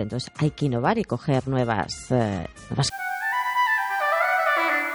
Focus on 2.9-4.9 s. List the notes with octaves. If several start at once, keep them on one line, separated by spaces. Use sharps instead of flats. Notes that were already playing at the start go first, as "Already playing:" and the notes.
G5
F#5
G5
A5
B5
B5
B5
A5
G5
G5
D5
E5
F#5
E5
D5
E4
D4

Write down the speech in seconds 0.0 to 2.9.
Entonces hay que innovar y coger nuevas, eh, nuevas